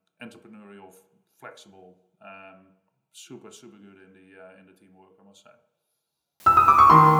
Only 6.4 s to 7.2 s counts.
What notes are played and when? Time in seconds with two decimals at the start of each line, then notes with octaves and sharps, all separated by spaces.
6.46 E6
6.57 D#6
6.68 D6
6.78 C#6
6.90 D#3 C6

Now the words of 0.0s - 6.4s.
entrepreneurial, flexible, um, super super good in the uh, in the teamwork. I must say.